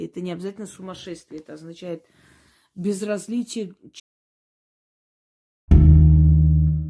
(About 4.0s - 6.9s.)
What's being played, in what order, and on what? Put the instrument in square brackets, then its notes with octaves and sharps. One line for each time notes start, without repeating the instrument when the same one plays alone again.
[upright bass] D#2 D3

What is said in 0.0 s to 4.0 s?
Это не обязательно сумасшествие, это означает безразличие